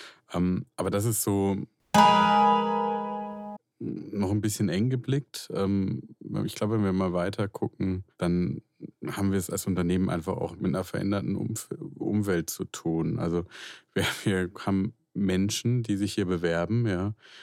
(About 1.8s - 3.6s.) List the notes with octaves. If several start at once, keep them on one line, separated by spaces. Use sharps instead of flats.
G#3 A#4 B4 G#5 B5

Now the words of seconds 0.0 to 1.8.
Ähm, aber das ist so